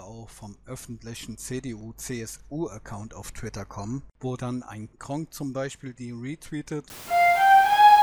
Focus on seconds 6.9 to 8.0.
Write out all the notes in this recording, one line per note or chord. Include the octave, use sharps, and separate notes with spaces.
F5
G5
G#5